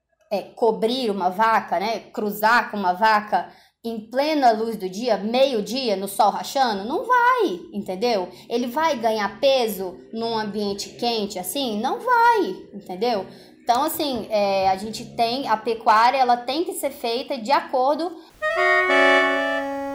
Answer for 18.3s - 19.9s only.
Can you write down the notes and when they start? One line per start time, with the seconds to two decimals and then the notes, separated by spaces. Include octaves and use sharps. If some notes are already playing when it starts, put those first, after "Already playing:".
18.42 D#5
18.49 E5
18.56 F#4 D#5 F5
18.89 C#4 D5 E5
19.22 C#4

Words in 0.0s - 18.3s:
é, cobrir uma vaca, né? Cruzar com uma vaca em plena luz do dia, meio-dia, no sol rachando? Não vai, entendeu? Ele vai ganhar peso num ambiente quente assim? Não vai, entendeu? Então, assim, é, a gente tem a pecuária, ela tem que ser feita de acordo